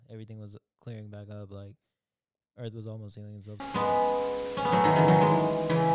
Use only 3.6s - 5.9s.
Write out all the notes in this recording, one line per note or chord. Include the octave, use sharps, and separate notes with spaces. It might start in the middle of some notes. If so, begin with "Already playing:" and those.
Already playing: C#4
G#3 B3
C#4
B3
F#3 A3
D#3 F#3
C#3 E3
D#3 F#3
E3 G#3
C#3 E3